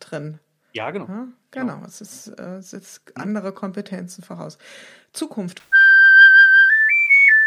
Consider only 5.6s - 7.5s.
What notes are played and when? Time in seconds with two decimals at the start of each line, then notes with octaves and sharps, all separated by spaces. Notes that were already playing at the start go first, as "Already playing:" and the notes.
5.72 G6
6.69 A6
6.88 D7
7.09 C#7
7.28 A6